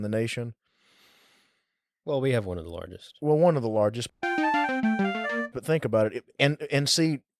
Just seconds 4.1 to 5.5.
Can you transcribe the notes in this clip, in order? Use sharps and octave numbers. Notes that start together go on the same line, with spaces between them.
F4 G5
D#4
A5
D4 F5
G5
C4
A3 G5
G3 F5
A3
D5
A#3